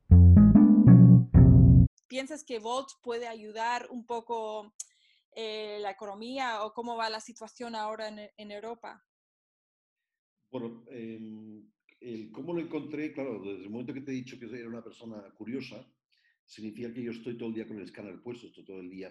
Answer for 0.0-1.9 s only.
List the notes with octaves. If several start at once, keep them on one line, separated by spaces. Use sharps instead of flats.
F2
A1 G#3
G#3 A3 B3 D4
B2 F3 F#3 C#4
E1 A#1 C3